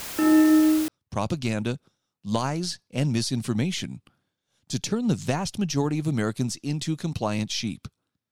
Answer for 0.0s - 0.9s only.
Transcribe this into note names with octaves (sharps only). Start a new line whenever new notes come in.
D#4